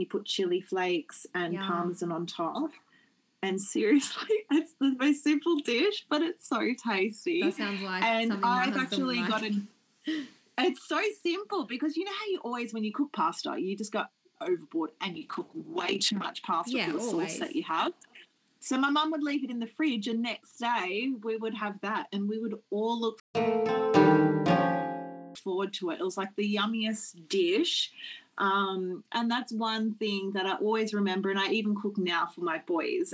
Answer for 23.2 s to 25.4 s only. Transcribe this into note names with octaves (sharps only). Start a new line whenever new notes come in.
A3 A#3
C4 A4
D#3 E3 G3 D4 G4
F3 C#4 G4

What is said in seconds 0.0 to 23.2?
you put chili flakes and Yum. parmesan on top and seriously, it's the most simple dish, but it's so tasty. That sounds like and I've actually like. gotten. It's so simple because you know how you always, when you cook pasta, you just go overboard and you cook way too much pasta yeah, for the always. sauce that you have. So my mum would leave it in the fridge, and next day we would have that, and we would all look